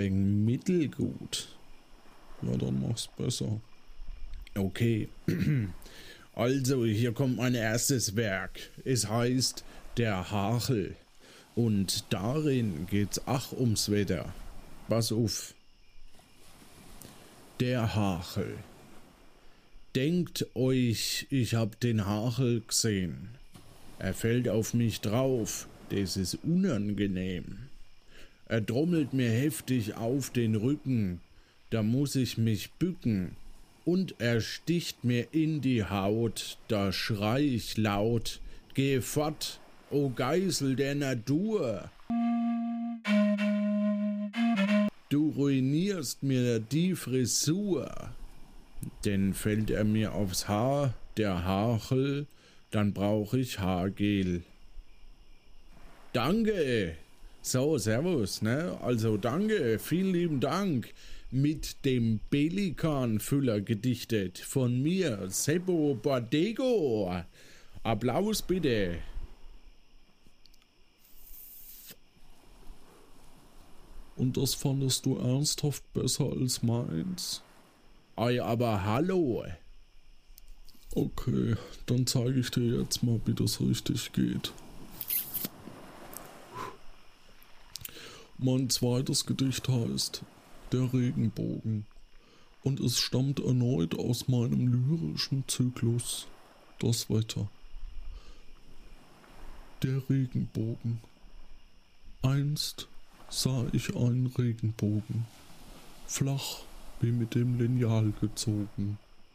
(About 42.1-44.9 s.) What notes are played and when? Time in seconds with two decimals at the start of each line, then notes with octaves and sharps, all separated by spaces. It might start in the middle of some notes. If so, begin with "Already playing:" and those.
Already playing: A#3
43.06 G#3
43.38 G#3
44.35 A#3
44.56 G3
44.67 G#3